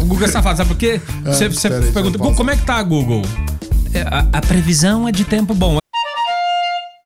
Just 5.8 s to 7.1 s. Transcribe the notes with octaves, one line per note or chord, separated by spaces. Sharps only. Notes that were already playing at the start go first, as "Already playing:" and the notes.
A#5
D5
A#5
F5